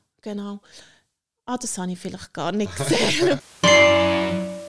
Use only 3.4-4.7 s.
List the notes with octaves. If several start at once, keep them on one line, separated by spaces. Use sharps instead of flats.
F#2 E4 D5 C6 C7